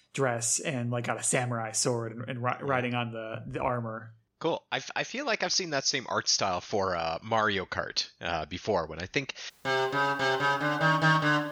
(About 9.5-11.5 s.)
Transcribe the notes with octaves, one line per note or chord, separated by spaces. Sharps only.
C3
C#3
C3
C#3
D3
D#3
D#3
D3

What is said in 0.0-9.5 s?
dress and like got a samurai sword and, and ri- riding on the the armor. Cool. I, f- I feel like I've seen that same art style for uh, Mario Kart uh, before. When I think,